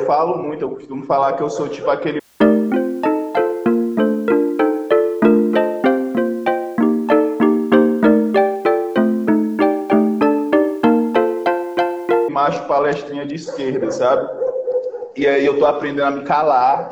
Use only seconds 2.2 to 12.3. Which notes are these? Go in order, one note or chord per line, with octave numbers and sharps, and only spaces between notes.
A3 D#4 G4 A#4 D5
C4 F4 C5
D#4 A4 D#5 A5
F4 A4 C5 F5 A5
A#3 F4 A#4
A3 D4 A4 C5
D4 F4 A#4
D#4 A4 C5 G5
F4 A4 D5
A3 D4 F4 A#4
F4 A4 C5 D#5 A5
C4 G4 C5 F5
A#3 F4 C5
F4 C5 D#5 G5
A#3 D#4 G4
D#4 A4 D5 F5 A5
A#3 D#4 G4
A#3 D#4 G4 C5
A3 D#4 A#4 D5
G4 D5 G5
F4 A4 D5 G5
A3 C4 F4 C5
A3 D#4 A4
D#4 G4 D5 G5
A3 D#4 G4 D5 G5
D4 A4 D5 A5
D#4 G4 D5
A#3 D#4 A#4 F5 A5
F4 A4 C5 F5 A5
F4 C5 F5 A5
F4 C5 F5 A5
F4 A#4 F5 A5